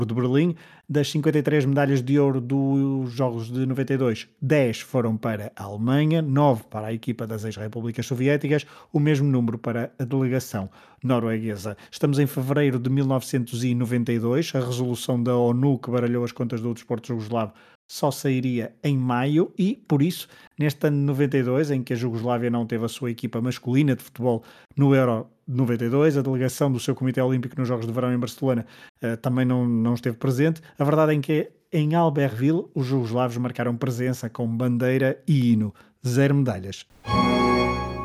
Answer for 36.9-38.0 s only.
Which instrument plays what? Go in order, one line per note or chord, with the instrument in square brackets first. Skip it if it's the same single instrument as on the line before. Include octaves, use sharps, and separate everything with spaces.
[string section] C#2 B2 F#3 G#5 C#6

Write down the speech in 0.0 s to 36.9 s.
de Berlim. Das 53 medalhas de ouro dos Jogos de 92, 10 foram para a Alemanha, 9 para a equipa das ex-repúblicas soviéticas, o mesmo número para a delegação norueguesa. Estamos em fevereiro de 1992, a resolução da ONU que baralhou as contas do desporto jugoslavo só sairia em maio e, por isso, neste ano de 92, em que a Jugoslávia não teve a sua equipa masculina de futebol no Euro 92, a delegação do seu Comitê Olímpico nos Jogos de Verão em Barcelona uh, também não, não esteve presente. A verdade é que em Albertville os jugoslavos marcaram presença com bandeira e hino. Zero medalhas,